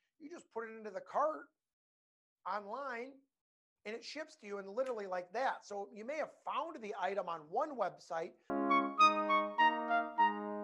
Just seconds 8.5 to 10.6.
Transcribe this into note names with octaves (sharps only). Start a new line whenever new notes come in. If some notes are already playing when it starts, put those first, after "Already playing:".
Already playing: G#3 C#4 F4
C#6
G#3 D#4 D#6
C#6
A#3 D#4 A#5
F5
G#3 D#4 A#5